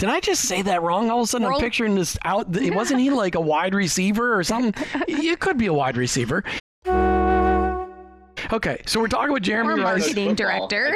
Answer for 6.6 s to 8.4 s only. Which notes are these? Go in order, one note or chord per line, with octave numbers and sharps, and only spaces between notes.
C2 F#4